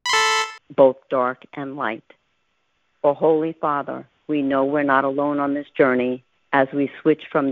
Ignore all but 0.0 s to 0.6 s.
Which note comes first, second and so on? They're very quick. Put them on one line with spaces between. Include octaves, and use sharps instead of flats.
B5 C6 A4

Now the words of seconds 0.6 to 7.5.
both dark and light. For Holy Father, we know we're not alone on this journey as we switch from